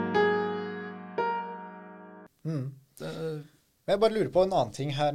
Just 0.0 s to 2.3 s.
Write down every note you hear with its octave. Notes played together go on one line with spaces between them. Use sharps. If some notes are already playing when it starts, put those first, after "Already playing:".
Already playing: G#2 F#3 A#3
G#4
A#4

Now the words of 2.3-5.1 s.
mm. Det, Jeg bare lurer på en annen ting her.